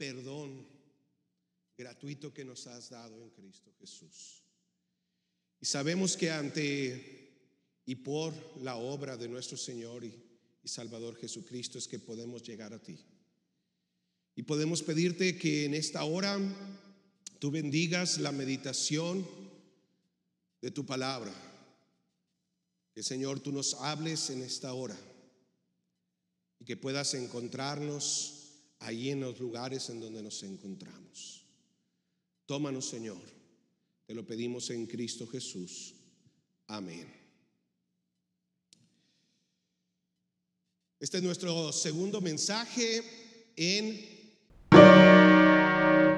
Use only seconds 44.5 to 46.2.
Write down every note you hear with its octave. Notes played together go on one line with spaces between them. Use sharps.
D#3 F#3 D5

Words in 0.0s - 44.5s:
perdón gratuito que nos has dado en Cristo Jesús. Y sabemos que ante y por la obra de nuestro Señor y, y Salvador Jesucristo es que podemos llegar a ti. Y podemos pedirte que en esta hora tú bendigas la meditación de tu palabra. Que Señor tú nos hables en esta hora y que puedas encontrarnos ahí en los lugares en donde nos encontramos. Tómanos, Señor. Te lo pedimos en Cristo Jesús. Amén. Este es nuestro segundo mensaje en